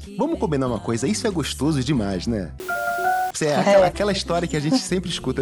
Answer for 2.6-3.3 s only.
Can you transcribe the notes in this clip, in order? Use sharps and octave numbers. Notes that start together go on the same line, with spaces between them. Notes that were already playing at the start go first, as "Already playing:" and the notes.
Already playing: F#4
F5 F6
D5
F5 F6
F#4
F#5 F#6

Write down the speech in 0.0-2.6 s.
Vamos combinar uma coisa, isso é gostoso demais, né?